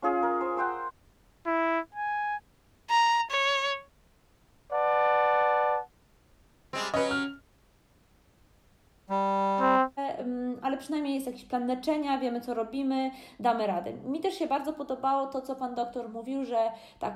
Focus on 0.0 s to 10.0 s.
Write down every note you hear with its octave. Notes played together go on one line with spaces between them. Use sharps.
C#4 F4 G#4 F5
A#4
C5 G#5
F#5 G5 C6 E6
E4
G#5
A#5
C#5
B4 D5 F#5 A5
G3 G#3 C4
F#3 C#4 B4 D#5
F6
G3
C4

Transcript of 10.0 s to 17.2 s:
mm, ale przynajmniej jest jakiś plan leczenia, wiemy co robimy, damy radę. Mi też się bardzo podobało to, co Pan doktor mówił, że tak,